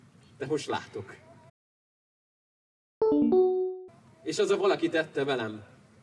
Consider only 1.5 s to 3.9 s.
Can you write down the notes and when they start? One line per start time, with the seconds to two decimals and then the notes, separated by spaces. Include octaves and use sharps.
3.02 A4
3.12 D4
3.22 A#3
3.32 F#4